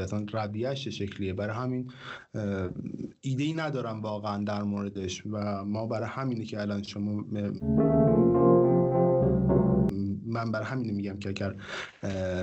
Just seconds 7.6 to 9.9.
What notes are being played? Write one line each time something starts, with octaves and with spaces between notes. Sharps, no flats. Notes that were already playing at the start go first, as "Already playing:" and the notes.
Already playing: D#2 C#3 A3
D#2 C#3 A3
C3 F3 A#3 C#4 F4
C3 F3 A#3 C#4 F4
C3 F3 C4
C3 F3 C4
C#2 C3 F#3
C#2 C3 F#3